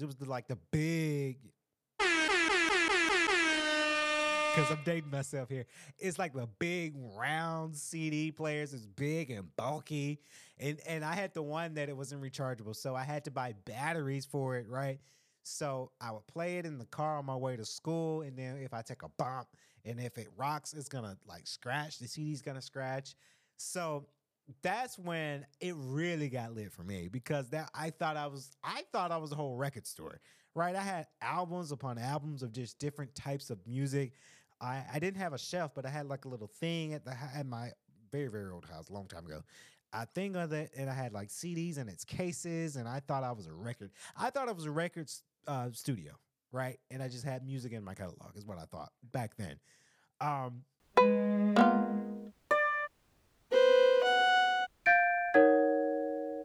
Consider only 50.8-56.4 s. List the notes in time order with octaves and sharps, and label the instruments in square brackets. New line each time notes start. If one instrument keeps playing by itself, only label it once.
[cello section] G#3 [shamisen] B4
[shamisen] A#3 B3 F4
[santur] D5
[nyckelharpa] B4 C5
F#5
[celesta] F5 G6 A6 D7
D#4 A#4 C#5 F#5 G#6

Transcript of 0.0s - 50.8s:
It was the, like the big. Because I'm dating myself here. It's like the big round CD players. It's big and bulky. And and I had the one that it wasn't rechargeable. So I had to buy batteries for it, right? So I would play it in the car on my way to school. And then if I take a bump and if it rocks, it's gonna like scratch. The CD's gonna scratch. So that's when it really got lit for me because that I thought I was I thought I was a whole record store, right? I had albums upon albums of just different types of music. I, I didn't have a shelf, but I had like a little thing at the at my very very old house a long time ago. A thing of it, and I had like CDs in its cases, and I thought I was a record. I thought I was a record uh, studio, right? And I just had music in my catalog, is what I thought back then. Um,